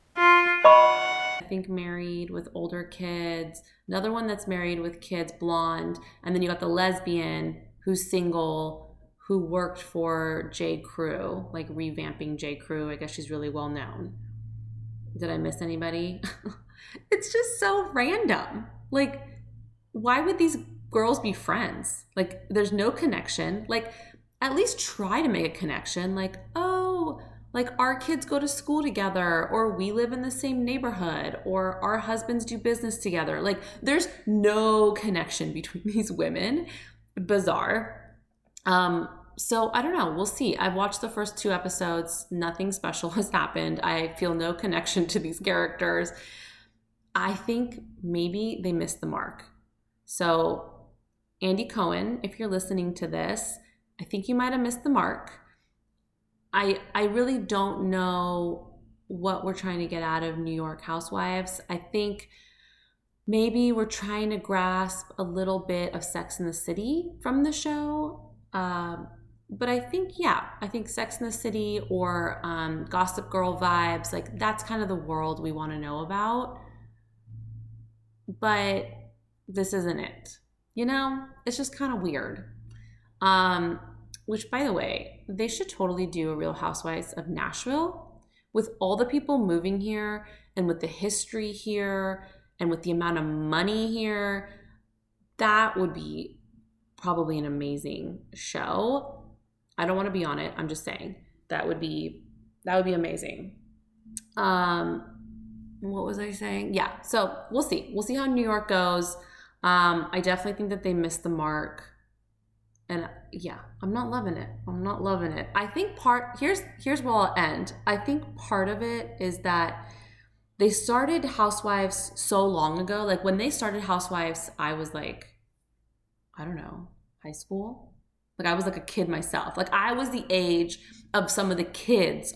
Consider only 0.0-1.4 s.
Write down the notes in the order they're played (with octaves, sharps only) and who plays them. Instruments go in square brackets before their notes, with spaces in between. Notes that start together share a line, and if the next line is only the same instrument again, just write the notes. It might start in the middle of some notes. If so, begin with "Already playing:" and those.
[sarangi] F4
[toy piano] D#5 B5 C#6 [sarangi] F#5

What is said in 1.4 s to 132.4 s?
think married with older kids, another one that's married with kids, blonde, and then you got the lesbian who's single who worked for J. Crew, like revamping J. Crew. I guess she's really well known. Did I miss anybody? it's just so random. Like, why would these girls be friends? Like, there's no connection. Like, at least try to make a connection. Like, oh, like our kids go to school together or we live in the same neighborhood or our husbands do business together. Like there's no connection between these women. Bizarre. Um, so I don't know. We'll see. I've watched the first two episodes. Nothing special has happened. I feel no connection to these characters. I think maybe they missed the mark. So, Andy Cohen, if you're listening to this, I think you might have missed the mark. I I really don't know what we're trying to get out of New York Housewives. I think maybe we're trying to grasp a little bit of Sex in the City from the show. Um, but I think, yeah, I think Sex in the City or um, Gossip Girl vibes, like that's kind of the world we want to know about. But this isn't it. You know, it's just kind of weird. Um, which, by the way, they should totally do a Real Housewives of Nashville with all the people moving here and with the history here and with the amount of money here. That would be probably an amazing show. I don't want to be on it. I'm just saying that would be that would be amazing. Um, what was I saying? Yeah. So we'll see. We'll see how New York goes. Um, I definitely think that they missed the mark. And yeah, I'm not loving it. I'm not loving it. I think part here's here's where I'll end. I think part of it is that they started Housewives so long ago. Like when they started Housewives, I was like, I don't know, high school, like I was like a kid myself. Like I was the age of some of the kids